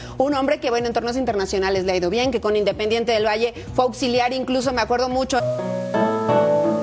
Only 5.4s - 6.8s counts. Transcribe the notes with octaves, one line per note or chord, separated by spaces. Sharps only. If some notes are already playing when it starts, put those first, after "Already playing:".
Already playing: B2
F#3
A2 E4 A4
E3 D4 F#4
A2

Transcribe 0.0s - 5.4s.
un hombre que, bueno, en torneos internacionales le ha ido bien, que con Independiente del Valle fue auxiliar, incluso me acuerdo mucho